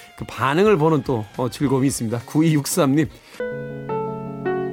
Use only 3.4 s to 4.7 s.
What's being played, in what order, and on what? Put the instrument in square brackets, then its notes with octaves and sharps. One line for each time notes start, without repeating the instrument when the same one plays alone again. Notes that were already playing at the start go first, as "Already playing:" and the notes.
Already playing: [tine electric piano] A3 [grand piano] B4
[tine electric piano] C#3
C#3
[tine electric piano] F#3 [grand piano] A4
[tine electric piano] A3
C#3
[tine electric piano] C#3 [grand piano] F#4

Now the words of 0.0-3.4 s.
그 반응을 보는 또 어, 즐거움이 있습니다. 9263님